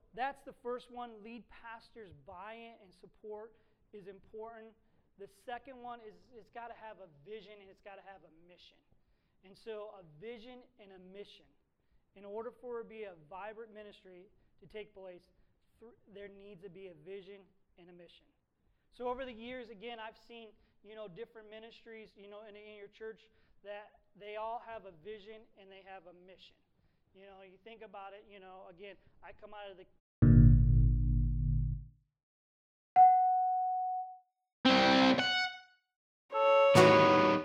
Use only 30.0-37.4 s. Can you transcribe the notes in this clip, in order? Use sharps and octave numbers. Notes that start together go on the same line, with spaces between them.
G#1 A#2 D3
F#5
C2 C4
F#5
A4 C#5
A2 D#3 E3 G3 B3 D#4 F#4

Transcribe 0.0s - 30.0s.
that's the first one. Lead pastors buy in and support is important. The second one is it's got to have a vision and it's got to have a mission. And so, a vision and a mission. In order for it to be a vibrant ministry to take place, there needs to be a vision and a mission. So over the years, again, I've seen you know different ministries, you know, in, in your church that they all have a vision and they have a mission. You know, you think about it. You know, again, I come out of the